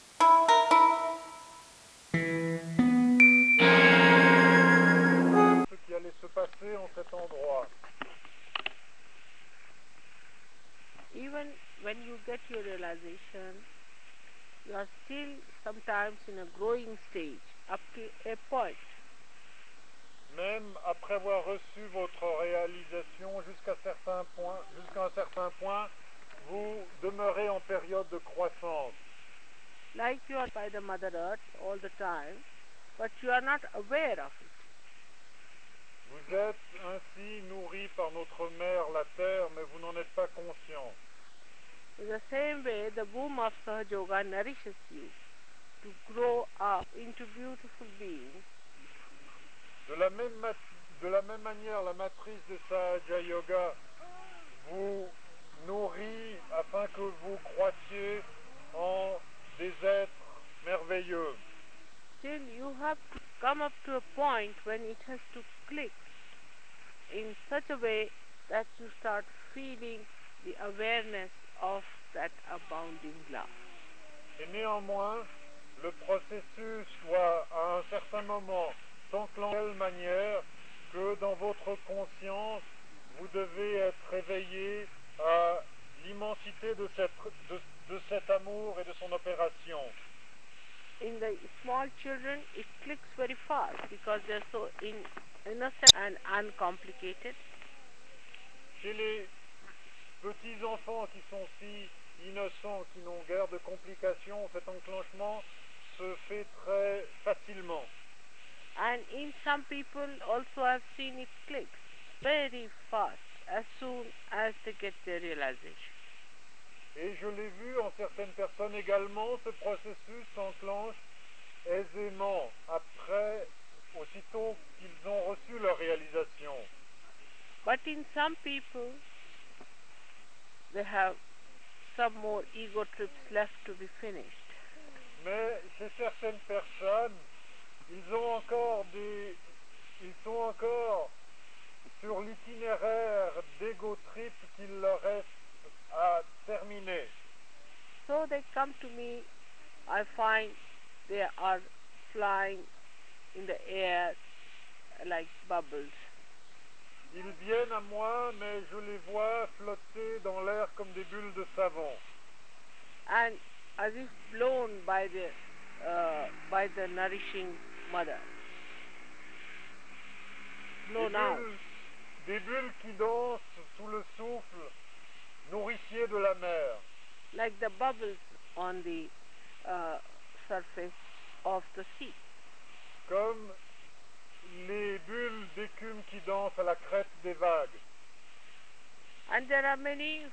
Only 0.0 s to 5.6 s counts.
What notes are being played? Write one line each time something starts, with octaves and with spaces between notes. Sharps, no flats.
E4
A#4
E4
E3
B3
D7
F2 C#4 A#4 C5 G#6
G#4 F#5 D#6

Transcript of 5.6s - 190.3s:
ce qui allait se passer en cet endroit. Even when you get your realization, you are still sometimes in a growing stage up to a point. Même après avoir reçu votre réalisation jusqu'à certain point, jusqu'à un certain point, vous demeurez en période de croissance. like you are by the Mother Earth all the time, but you are not aware of it. Vous êtes ainsi nourri par notre mère, la terre, mais vous n'en êtes pas conscient. In the same way, the womb of Sahaja Yoga nourishes you to grow up into beautiful beings. De la même, de la même manière, la matrice de Sahaja Yoga vous nourrit afin que vous croissiez en des êtres merveilleux. Still, you have to come up to a point when it has to click in such a way that you start feeling the awareness of that abounding love. Et néanmoins, le processus doit à un certain moment s'enclencher de telle manière que dans votre conscience, vous devez être réveillé à l'immensité de, de- de cet amour et de son opération. in the small children, it clicks very fast because they're so in, innocent and uncomplicated. Chez les petits enfants qui sont si innocents, qui n'ont guère de complications, cet enclenchement se fait très facilement. And in some people also I've seen it clicks very fast as soon as they get their realization. Et je l'ai vu en certaines personnes également, ce processus s'enclenche aisément après, aussitôt qu'ils ont reçu leur réalisation. But in some people, they have some more ego trips left to be finished. Mais chez certaines personnes, ils ont encore des, ils sont encore sur l'itinéraire d'ego trip qu'il leur reste à terminer. So they come to me, I find they are flying in the air like bubbles. Ils viennent à moi, mais je les vois flotter dans l'air comme des bulles de savon. and as if blown by the uh, by the nourishing mother. Des Blown out. bulles, des bulles qui dansent sous le souffle nourricier de la mer. like the bubbles on the uh, surface of the sea. comme les bulles d'écume qui dansent à la crête des vagues. And there are many